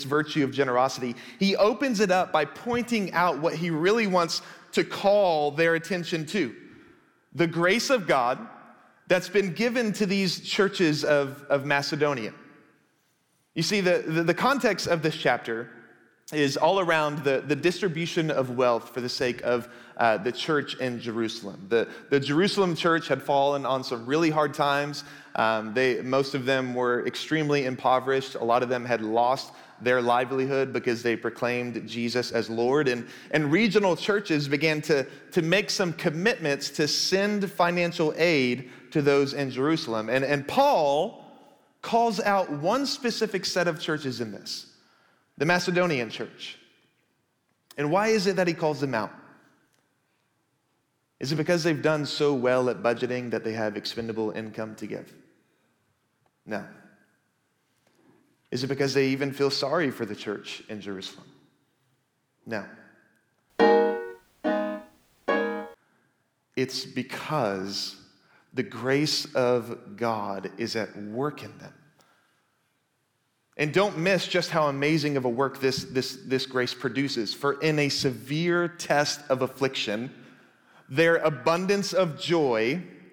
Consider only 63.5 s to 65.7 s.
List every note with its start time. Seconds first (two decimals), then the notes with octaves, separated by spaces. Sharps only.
63.59 G#3 B3 D#4 F#4 A#4
64.44 G#3 B3 D#4
65.28 G#3 B3 D#4 A#4 C#5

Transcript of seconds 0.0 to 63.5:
virtue of generosity, he opens it up by pointing out what he really wants to call their attention to the grace of God that's been given to these churches of, of Macedonia. You see, the, the, the context of this chapter is all around the, the distribution of wealth for the sake of uh, the church in Jerusalem. The, the Jerusalem church had fallen on some really hard times. Um, they, most of them were extremely impoverished. A lot of them had lost their livelihood because they proclaimed Jesus as Lord. And, and regional churches began to, to make some commitments to send financial aid to those in Jerusalem. And, and Paul calls out one specific set of churches in this the Macedonian church. And why is it that he calls them out? Is it because they've done so well at budgeting that they have expendable income to give? No. Is it because they even feel sorry for the church in Jerusalem? No.